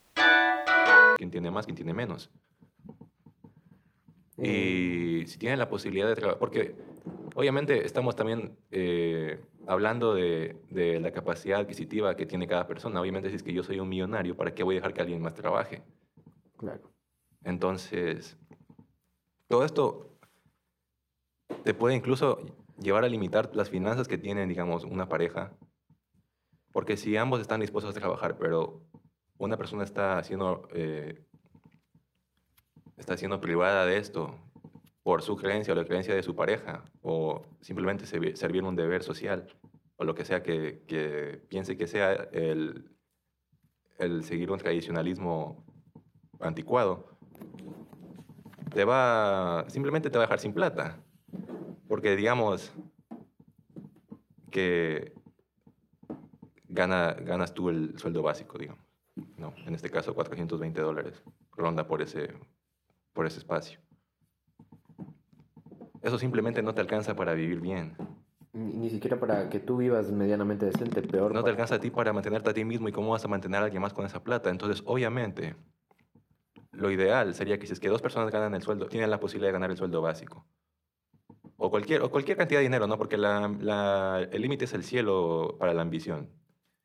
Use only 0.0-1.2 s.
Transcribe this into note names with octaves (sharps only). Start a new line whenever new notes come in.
E4 D5 F#5 A5
E4 F#4 C#5 D5
A3 B4 A#5 F#6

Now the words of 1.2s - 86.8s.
quién tiene más, quién tiene menos. Y si tienen la posibilidad de trabajar, porque obviamente estamos también eh, hablando de, de la capacidad adquisitiva que tiene cada persona. Obviamente si es que yo soy un millonario, ¿para qué voy a dejar que alguien más trabaje? Claro. Entonces, todo esto te puede incluso llevar a limitar las finanzas que tiene, digamos, una pareja. Porque si ambos están dispuestos a trabajar, pero una persona está siendo, eh, está siendo privada de esto por su creencia o la creencia de su pareja, o simplemente servi- servir un deber social, o lo que sea que, piense que sea el, el seguir un tradicionalismo anticuado, te va, simplemente te va a dejar sin plata. Porque digamos que gana, ganas tú el sueldo básico, digamos. ¿no? En este caso, 420 dólares. Ronda por ese, por ese espacio. Eso simplemente no te alcanza para vivir bien. Ni, ni siquiera para que tú vivas medianamente decente, peor. No te alcanza a ti para mantenerte a ti mismo y cómo vas a mantener a alguien más con esa plata. Entonces, obviamente, lo ideal sería que si es que dos personas ganan el sueldo, tienen la posibilidad de ganar el sueldo básico. O cualquier, o cualquier cantidad de dinero, ¿no? Porque la- la- el límite es el cielo para la ambición.